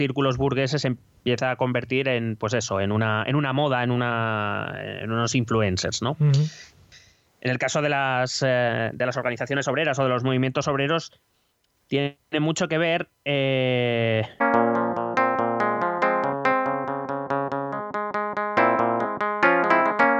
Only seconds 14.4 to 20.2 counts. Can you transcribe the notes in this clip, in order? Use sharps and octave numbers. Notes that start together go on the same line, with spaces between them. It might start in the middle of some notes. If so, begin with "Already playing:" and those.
Already playing: A#3 C#4
A#2
F3
A#2
A#2 C4
A#2
G#3
F3
G#3 C4
C#3
G#3 C4
C#3
C#3
C#3
C#3
C#3
G#3
G#3
G#3
G#3
A#2 C4 E4
A#2
G#3
G#3
F3 C#4 F4
G#3
C4 E4
G#3
A#3 C#4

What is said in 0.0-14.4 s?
círculos burgueses empieza a convertir en, pues eso, en una, en una moda, en, una, en unos influencers, ¿no? En el caso de las, eh, de las organizaciones obreras o de los movimientos obreros, tiene mucho que ver, eh,